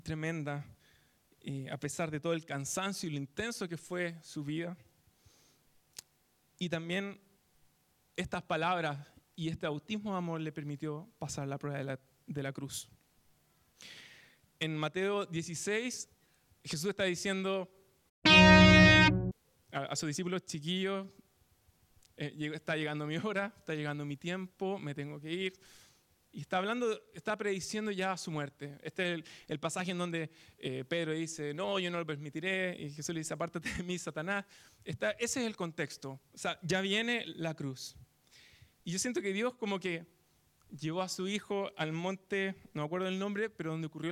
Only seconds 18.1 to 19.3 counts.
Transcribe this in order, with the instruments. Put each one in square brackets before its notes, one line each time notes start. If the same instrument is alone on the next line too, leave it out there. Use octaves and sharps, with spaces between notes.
[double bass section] A#1 F#2 F#3 [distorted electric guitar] D#4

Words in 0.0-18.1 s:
tremenda, a pesar de todo el cansancio y lo intenso que fue su vida. Y también estas palabras y este bautismo de amor le permitió pasar la prueba de la, cruz. En Mateo 16, Jesús está diciendo